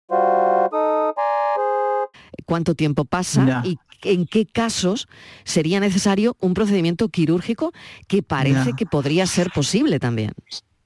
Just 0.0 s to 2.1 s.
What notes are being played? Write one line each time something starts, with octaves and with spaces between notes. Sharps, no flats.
G3 F4 F#4 C5
D#4 A4 D#6
D5 G#5 A#5 C6
G#4 C5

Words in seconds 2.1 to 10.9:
cuánto tiempo pasa y en qué casos sería necesario un procedimiento quirúrgico que parece que podría ser posible también.